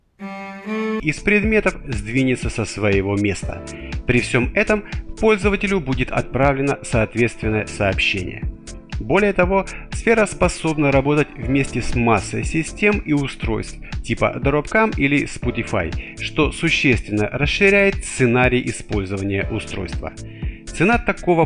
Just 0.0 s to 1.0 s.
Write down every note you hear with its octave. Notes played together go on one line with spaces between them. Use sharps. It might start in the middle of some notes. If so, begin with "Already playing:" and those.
G3
A3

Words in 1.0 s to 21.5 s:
из предметов сдвинется со своего места. При всем этом пользователю будет отправлено соответственное сообщение. Более того, сфера способна работать вместе с массой систем и устройств типа Dropcam или Spotify, что существенно расширяет сценарий использования устройства. Цена такого